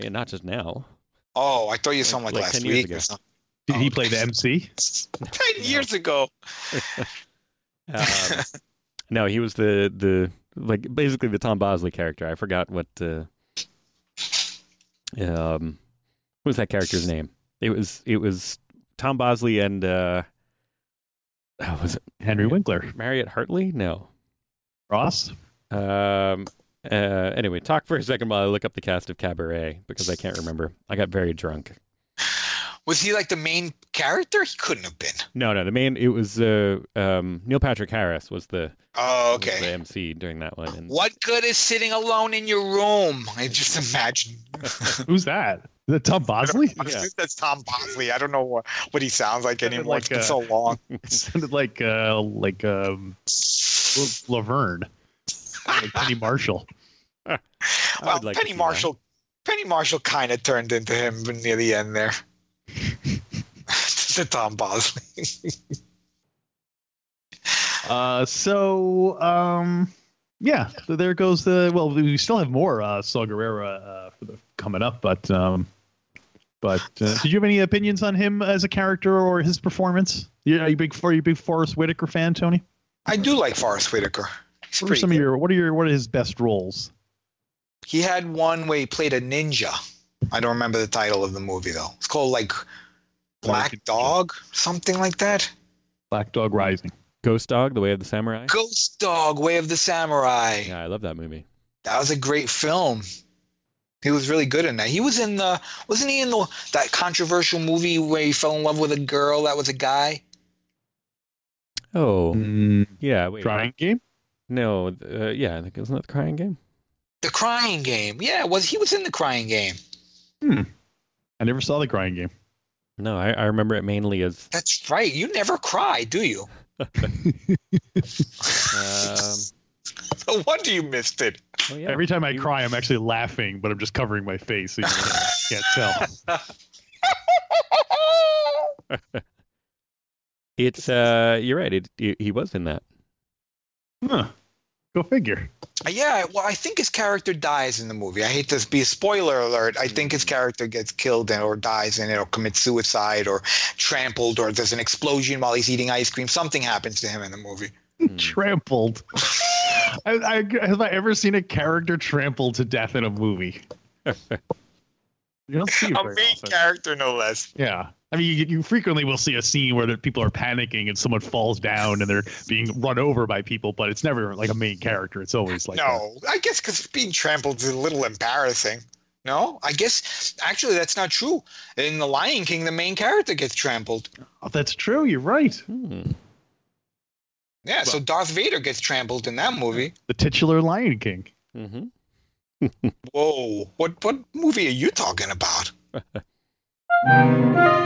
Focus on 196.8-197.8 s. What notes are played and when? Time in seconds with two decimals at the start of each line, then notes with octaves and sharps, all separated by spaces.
196.89 F5
197.06 C3 D#3 B3 G5
197.55 F4 F5
197.66 D#5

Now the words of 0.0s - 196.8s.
Yeah, not just now. Oh, I thought you saw him like, Like last 10 years week ago. or something. Did he play the MC? Ten years ago. Um, no, he was the the like basically the Tom Bosley character. I forgot what. Uh, um, what was that character's name? It was it was Tom Bosley and uh, oh, was it Henry Winkler. Mariette Hartley? No. Ross? Um. Uh. Anyway, talk for a second while I look up the cast of Cabaret because I can't remember. I got very drunk. Was he like the main character? He couldn't have been. No, no. The main it was uh um Neil Patrick Harris was the Oh, was the okay. MC during that one. And What good is sitting alone in your room? I just imagine. Who's that? Is that Tom Bosley? I think that's Tom Bosley. I don't know what, what he sounds like Sounded anymore. like, it's been uh, so long. It sounded like uh like um Laverne. Like Penny Marshall. Well, like Penny Marshall. Penny Marshall kind of turned into him near the end there. to Tom Bosley. Uh so um yeah, so there goes the well we still have more uh Saw Gerrera uh for the, coming up, but um but uh, did you have any opinions on him as a character or his performance? Yeah, are you big are you big Forest Whitaker fan, Tony? I do like Forest Whitaker. He's What are some good. of your what are your what are his best roles? He had one where he played a ninja. I don't remember the title of the movie though. It's called like Black Ninja. Dog, something like that. Black Dog Rising. Ghost Dog: The Way of the Samurai. Ghost Dog, Way of the Samurai. Yeah, I love that movie. That was a great film. He was really good in that. He was in the wasn't he in the that controversial movie where he fell in love with a girl that was a guy? Oh, Mm, yeah. Wait, Trying game? No. Uh, yeah, I think isn't that the Crying Game? The Crying Game. Yeah, was he was in the Crying Game. Hmm. I never saw the crying game. No, I, I remember it mainly as That's right. You never cry, do you? um, No wonder you missed it. oh, yeah. Every time I You- cry, I'm actually laughing, but I'm just covering my face, so you can't tell. It's uh, you're right. It, he he was in that. Huh. Go figure. Yeah, well, I think his character dies in the movie. I hate to be a spoiler alert. I think his character gets killed and, or dies in it, or commits suicide, or trampled, or there's an explosion while he's eating ice cream. Something happens to him in the movie. Trampled. I, I, have I ever seen a character trampled to death in a movie? you don't see A main often. character, no less. Yeah. I mean, you, you frequently will see a scene where the people are panicking and someone falls down and they're being run over by people, but it's never like a main character. It's always like no, I guess because being trampled is a little embarrassing. No, I guess actually that's not true. In The Lion King, the main character gets trampled. Oh, that's true. You're right. Hmm. Yeah, so Darth Vader gets trampled in that movie. The titular Lion King. Mm-hmm. Whoa, what what movie are you talking about?